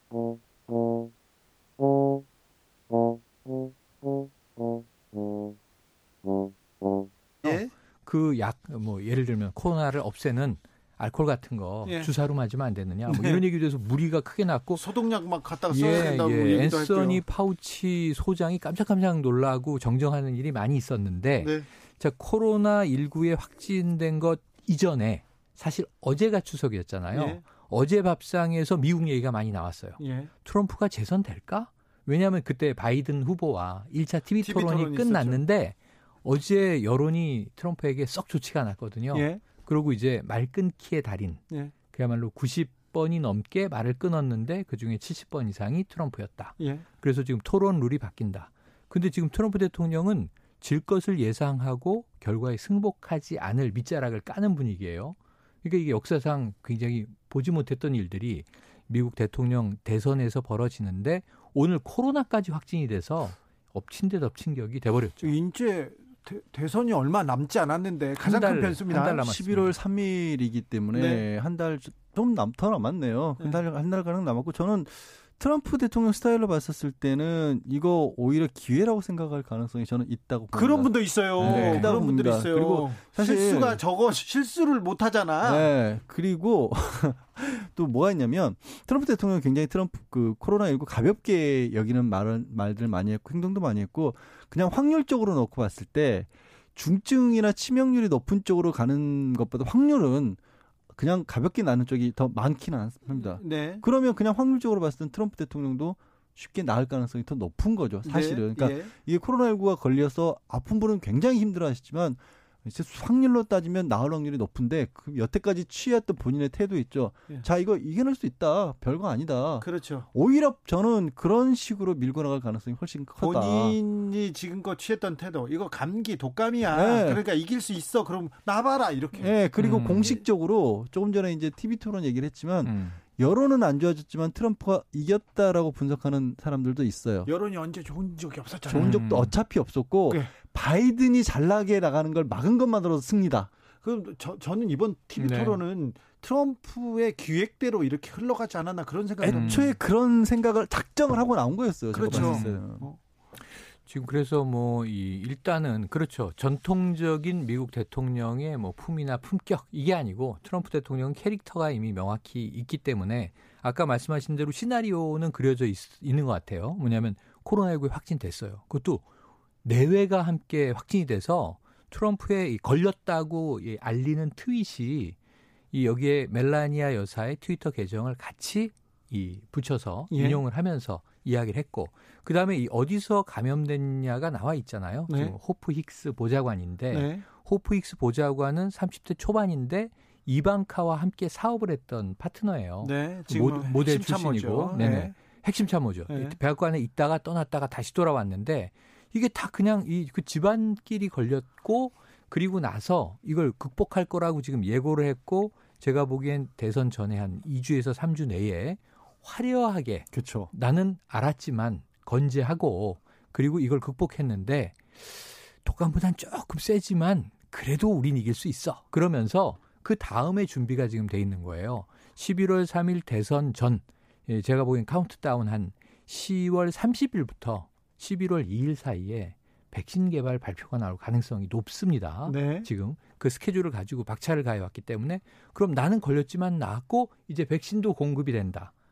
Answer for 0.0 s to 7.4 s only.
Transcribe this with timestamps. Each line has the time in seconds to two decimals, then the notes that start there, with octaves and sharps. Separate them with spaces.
0.13 A#2
0.69 A#2
1.81 C#3
2.92 A#2
3.47 C3
4.04 C#3
4.59 A#2
5.15 G#2
6.26 G2
6.82 G2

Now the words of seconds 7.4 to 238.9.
예. 그약 뭐 예를 들면 코로나를 없애는 알코올 같은 거 예. 주사로 맞으면 안 되느냐 뭐 네. 이런 얘기도 해서 무리가 크게 났고 소독약 막 갖다가 써야 예, 된다고 예. 앤서니. 파우치 소장이 깜짝깜짝 놀라고 정정하는 일이 많이 있었는데 네. 자 코로나 19에 확진된 것 이전에 사실 어제가 추석이었잖아요. 예. 어제 밥상에서 미국 얘기가 많이 나왔어요. 예. 트럼프가 재선 될까? 왜냐하면 그때 바이든 후보와 1차 TV, TV 토론이, 토론이 끝났는데 있었죠. 어제 여론이 트럼프에게 썩 좋지가 않았거든요. 예. 그리고 이제 말 끊기의 달인. 예. 그야말로 90번이 넘게 말을 끊었는데 그중에 70번 이상이 트럼프였다. 예. 그래서 지금 토론 룰이 바뀐다. 근데 지금 트럼프 대통령은 질 것을 예상하고 결과에 승복하지 않을 밑자락을 까는 분위기예요. 그러니까 이게 역사상 굉장히 보지 못했던 일들이 미국 대통령 대선에서 벌어지는데 오늘 코로나까지 확진이 돼서 엎친 데 덮친 격이 돼버렸죠. 인제 대, 선이 얼마 남지 않았는데 가장 달, 큰 변수입니다. 한달 11월 3일이기 때문에 네. 한달 좀 남, 더 남았네요. 네. 한 달 한 달가량 남았고 저는 트럼프 대통령 스타일로 봤었을 때는 이거 오히려 기회라고 생각할 가능성이 저는 있다고 봅니다. 그런 분도 있어요. 네. 그런 분들이 있어요. 그리고 사실 실수가 저거 실수를 못 하잖아. 네. 그리고 또 뭐가 있냐면 트럼프 대통령이 굉장히 트럼프 그 코로나 19 가볍게 여기는 말은 말들 많이 했고 행동도 많이 했고 그냥 확률적으로 놓고 봤을 때 중증이나 치명률이 높은 쪽으로 가는 것보다 확률은 그냥 가볍게 나는 쪽이 더 많지는 않습니다. 네. 그러면 그냥 확률적으로 봤을 땐 트럼프 대통령도 쉽게 나을 가능성이 더 높은 거죠. 사실은. 네. 그러니까 예. 이게 코로나19가 걸려서 아픈 분은 굉장히 힘들어 하시지만 이제 확률로 따지면 나을 확률이 높은데 그 여태까지 취했던 본인의 태도 있죠. 예. 자 이거 이겨낼 수 있다. 별거 아니다. 그렇죠. 오히려 저는 그런 식으로 밀고 나갈 가능성이 훨씬 크다. 본인이 지금껏 취했던 태도 이거 감기 독감이야. 네. 그러니까 이길 수 있어. 그럼 나봐라 이렇게. 네. 그리고 음. 공식적으로 조금 전에 이제 TV 토론 얘기를 했지만 음. 여론은 안 좋아졌지만 트럼프가 이겼다라고 분석하는 사람들도 있어요. 여론이 언제 좋은 적이 없었잖아요. 좋은 적도 음. 어차피 없었고 네. 바이든이 잘 나게 나가는 걸 막은 것만으로도 승리다. 그럼 저, 저는 이번 TV 네. 토론은 트럼프의 기획대로 이렇게 흘러가지 않았나 그런 생각이 애초에 음. 그런 생각을 작정을 하고 나온 거였어요. 그렇죠. 어. 지금 그래서 뭐 이 일단은 그렇죠. 전통적인 미국 대통령의 뭐 품이나 품격 이게 아니고 트럼프 대통령 캐릭터가 이미 명확히 있기 때문에 아까 말씀하신 대로 시나리오는 그려져 있, 있는 것 같아요. 뭐냐면 코로나19에 확진됐어요. 그것도 내외가 함께 확진이 돼서 트럼프에 걸렸다고 알리는 트윗이 이 여기에 멜라니아 여사의 트위터 계정을 같이 이 붙여서 예. 인용을 하면서 이야기를 했고 그다음에 이 어디서 감염됐냐가 나와 있잖아요. 네. 지금 호프 힉스 보좌관인데 네. 호프 힉스 보좌관은 30대 초반인데 이방카와 함께 사업을 했던 파트너예요. 네. 지금 모, 델 출신이고 네. 네 네. 핵심 참모죠. 네. 백악관에 있다가 떠났다가 다시 돌아왔는데 이게 다 그냥 이 그 집안끼리 걸렸고 그리고 나서 이걸 극복할 거라고 지금 예고를 했고 제가 보기엔 대선 전에 한 2주에서 3주 내에 화려하게 그렇죠. 나는 앓았지만 건재하고 그리고 이걸 극복했는데 독감보단 조금 세지만 그래도 우린 이길 수 있어. 그러면서 그 다음에 준비가 지금 돼 있는 거예요. 11월 3일 대선 전 예, 제가 보기엔 카운트다운 한 10월 30일부터 11월 2일 사이에 백신 개발 발표가 나올 가능성이 높습니다. 네. 지금 그 스케줄을 가지고 박차를 가해 왔기 때문에 그럼 나는 걸렸지만 나았고 이제 백신도 공급이 된다.